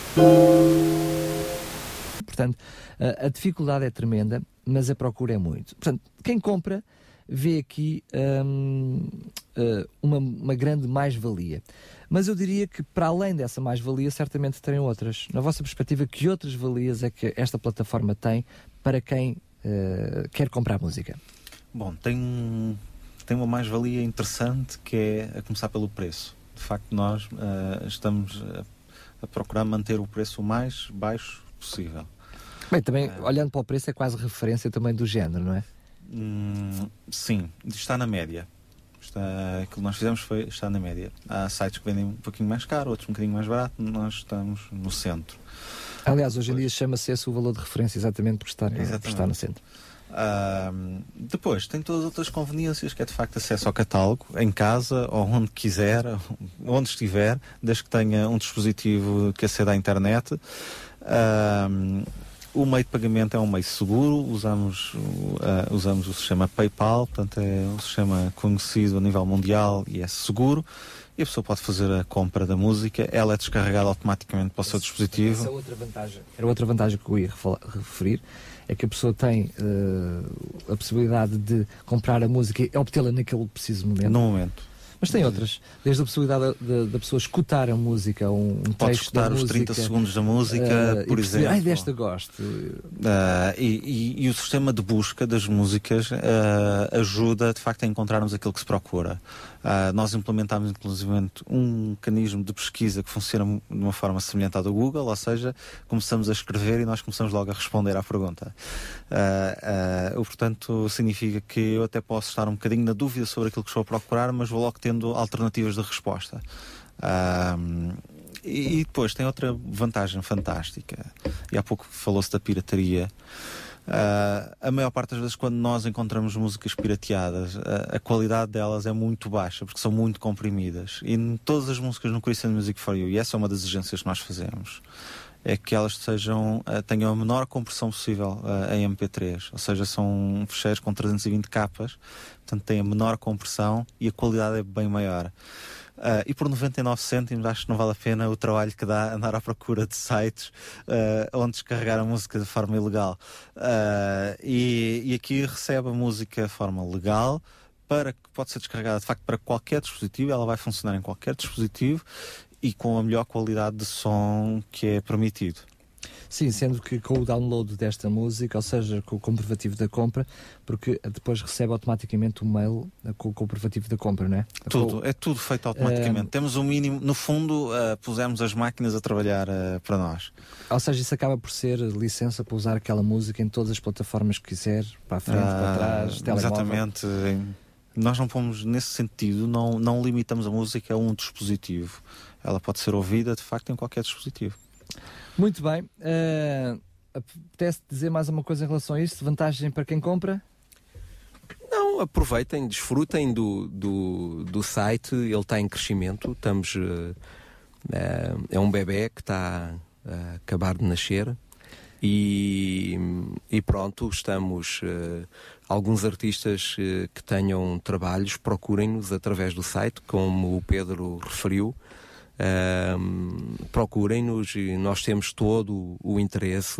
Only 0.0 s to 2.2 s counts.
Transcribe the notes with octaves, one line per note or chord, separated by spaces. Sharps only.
D#3 E4 G#4 C5 F5